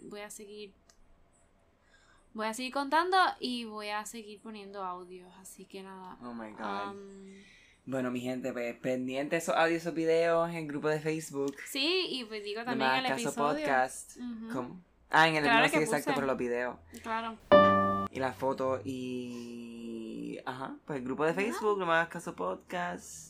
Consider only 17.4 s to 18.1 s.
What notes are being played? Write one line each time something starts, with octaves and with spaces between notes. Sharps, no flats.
G2 D5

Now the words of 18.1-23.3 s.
Y las fotos y ajá, pues el grupo de Facebook, No me hagas caso podcast.